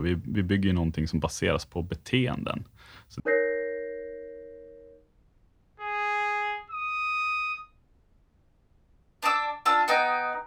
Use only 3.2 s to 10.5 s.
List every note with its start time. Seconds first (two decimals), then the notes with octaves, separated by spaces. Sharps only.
3.25 D#4 A#4 C#5 G6 A#6 C7
5.80 G#4
6.71 D#6
9.23 D4 A5 D6 E6
9.65 D4 F4 A5 E6
9.88 B3 D#4 G5